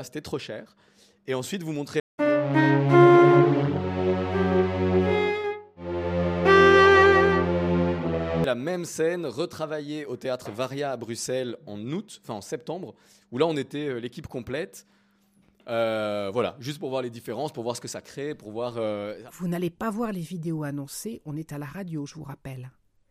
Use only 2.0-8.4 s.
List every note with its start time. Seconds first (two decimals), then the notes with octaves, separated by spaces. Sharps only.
2.19 C#3 D4
2.55 D#4
2.90 D3 F4
3.26 D3
3.61 F#2 F#3
4.33 G4
5.04 G#4
5.75 F2 F3
6.47 G4
7.89 E2 E3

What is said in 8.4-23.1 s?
la même scène retravaillée au théâtre Varia à Bruxelles en août, enfin en septembre, où là on était euh, l'équipe complète. Euh, voilà, juste pour voir les différences, pour voir ce que ça crée, pour voir. euh, Vous n'allez pas voir les vidéos annoncées, on est à la radio, je vous rappelle.